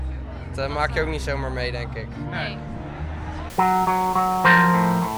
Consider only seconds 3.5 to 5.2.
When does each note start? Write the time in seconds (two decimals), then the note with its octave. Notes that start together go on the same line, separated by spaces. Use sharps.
3.58 F#3
3.87 F#3
4.15 F#3
4.44 F3 A#4 C5
4.74 A2
5.02 A2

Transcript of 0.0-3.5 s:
Dat eh, maak je ook niet zomaar mee, denk ik. Nee.